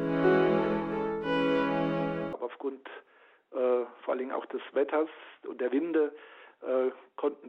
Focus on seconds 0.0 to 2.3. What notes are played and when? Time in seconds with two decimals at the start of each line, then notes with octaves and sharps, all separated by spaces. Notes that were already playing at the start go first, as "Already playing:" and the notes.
Already playing: E3 G#3 C#4
0.23 F#4
0.56 A4
0.90 A4
1.24 E3 G#3 C#4 B4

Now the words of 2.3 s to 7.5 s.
aber aufgrund äh, vor Dingen auch des Wetters und der Winde äh, konnten